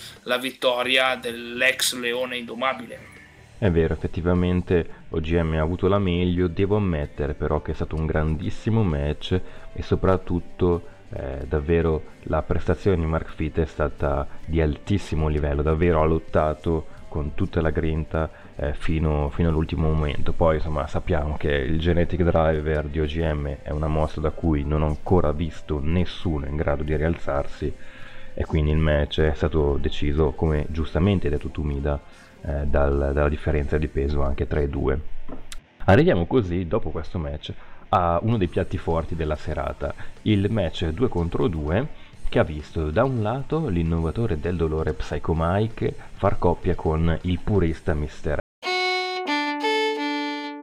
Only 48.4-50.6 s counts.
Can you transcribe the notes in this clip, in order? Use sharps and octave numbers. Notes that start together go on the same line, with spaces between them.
F#4
D4
A4
D4